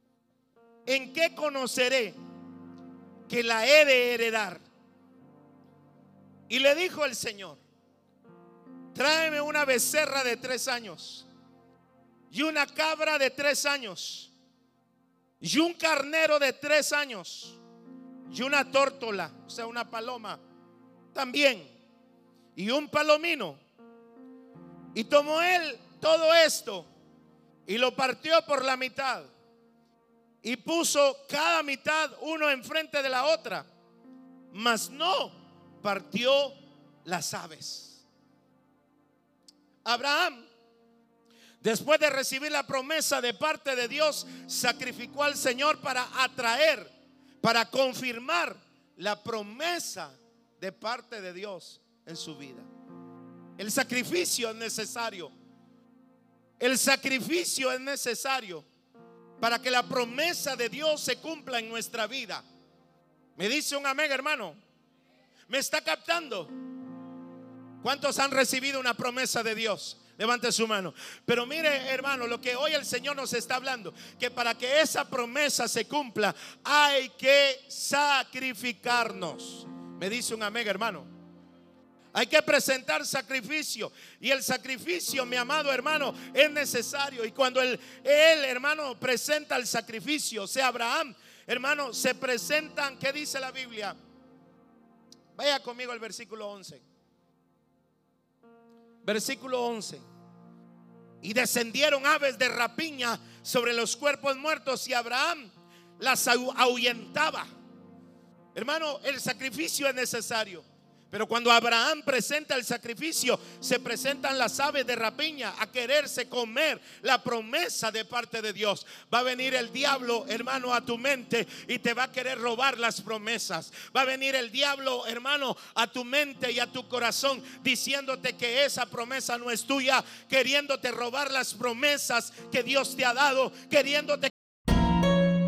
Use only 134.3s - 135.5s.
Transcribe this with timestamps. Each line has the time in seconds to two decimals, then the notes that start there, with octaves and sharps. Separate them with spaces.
134.68 F3 A#3 C#4 E4 A#4
135.03 C#5